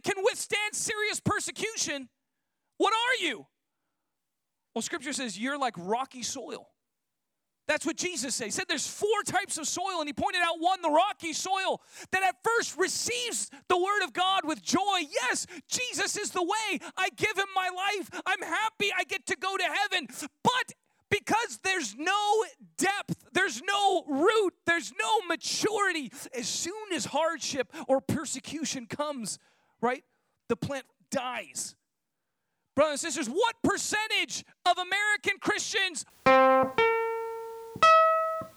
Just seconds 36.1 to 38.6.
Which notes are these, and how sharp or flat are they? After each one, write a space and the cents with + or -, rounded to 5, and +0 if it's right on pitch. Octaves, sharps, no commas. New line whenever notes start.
C4 +5
A#4 -45
E5 -40